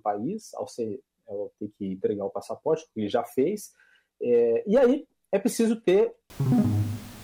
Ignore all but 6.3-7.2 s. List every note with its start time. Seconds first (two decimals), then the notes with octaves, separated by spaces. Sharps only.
6.40 C#3
6.46 C3
6.52 B3
6.58 G#3
6.64 G#2